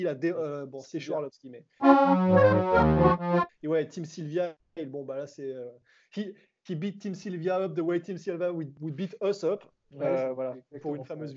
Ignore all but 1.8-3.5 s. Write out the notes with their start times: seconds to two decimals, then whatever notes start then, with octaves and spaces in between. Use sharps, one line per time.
1.82 C#4 F4
2.06 F#3
2.28 G#2
2.36 C#5
2.43 C5
2.50 F#3
2.73 D#2 A#4
2.96 F3
3.03 F#4
3.18 F3
3.33 F4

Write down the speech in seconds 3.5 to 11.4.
Et ouais, Team Sylvia. Et bon, bah là, c'est. euh, he, he beat Team Sylvia up the way Team Sylvia would, would beat us up. Ouais, Euh, voilà, pour une fameuse ouais.